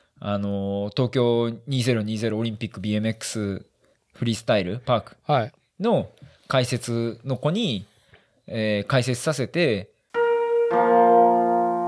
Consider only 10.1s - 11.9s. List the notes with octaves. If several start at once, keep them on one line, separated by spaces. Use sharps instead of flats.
A#4
F3 A#3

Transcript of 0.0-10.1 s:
あの、東京2020オリンピック BMX フリースタイルパークはい。の解説の子に、えー解説させて、